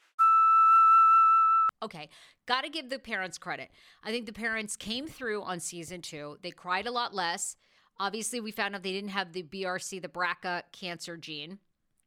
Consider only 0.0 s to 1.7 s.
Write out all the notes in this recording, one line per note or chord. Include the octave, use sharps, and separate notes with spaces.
E6